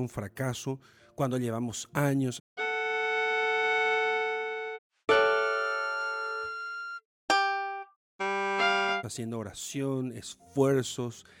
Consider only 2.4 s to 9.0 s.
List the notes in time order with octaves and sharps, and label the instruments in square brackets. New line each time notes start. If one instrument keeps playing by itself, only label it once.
[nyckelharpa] A4 F#5
[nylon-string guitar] G4 C#5 E5 [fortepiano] A4 [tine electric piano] D6 F#6 [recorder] F6
[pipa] G4
[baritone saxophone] G3
[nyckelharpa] F5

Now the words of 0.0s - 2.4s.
un fracaso, cuando llevamos años